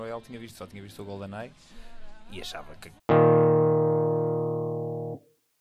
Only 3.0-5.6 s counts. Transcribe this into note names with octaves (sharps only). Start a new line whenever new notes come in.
A#2 D#3